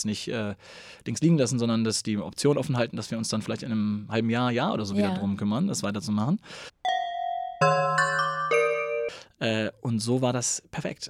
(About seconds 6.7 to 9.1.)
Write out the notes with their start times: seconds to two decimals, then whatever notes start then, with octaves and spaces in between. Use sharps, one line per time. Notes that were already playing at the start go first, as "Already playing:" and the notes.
6.85 F5 F#5
7.61 D#3 C#5 C6 E6 G#6
7.98 C#6 F#6 G6 A6
8.19 D6
8.51 A#4 D5 D7